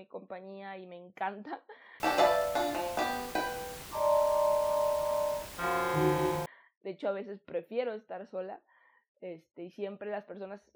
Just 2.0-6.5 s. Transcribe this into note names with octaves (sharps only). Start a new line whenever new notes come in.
D4 F#4 G4 A4
B4 D5 E5 F5 A5
D4 F4
F3
B3 G4
B4 G5
D5 D#5 A5 A#5 C6 D6
F#2 F3 F5
D2 D#3 F#4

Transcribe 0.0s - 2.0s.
mi compañía y me encanta.